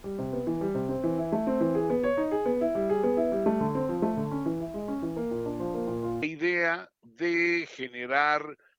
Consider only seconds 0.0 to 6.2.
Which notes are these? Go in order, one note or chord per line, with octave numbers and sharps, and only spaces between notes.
G3
C3
B3
E3
G3
C3
C4
E3
E4
A3
C4
E3
G#4
B3
C#5
D#4
G#4
B3
E4
G3
G#4
B3
E4
G3
A3
D3
C4
F3
A3
D3
C#4
E3
E4
G#3
C#4
E3
A#3
A#2
D4
F3
A#3
A#2
F4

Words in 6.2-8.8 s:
idea de generar